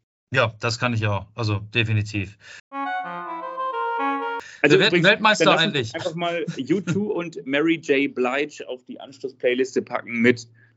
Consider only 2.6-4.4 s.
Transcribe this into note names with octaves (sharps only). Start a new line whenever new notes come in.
C#4
F#5
F3
E4
C5
C5
A#4
C#4
A#4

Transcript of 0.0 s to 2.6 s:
Ja, das kann ich auch. Also definitiv.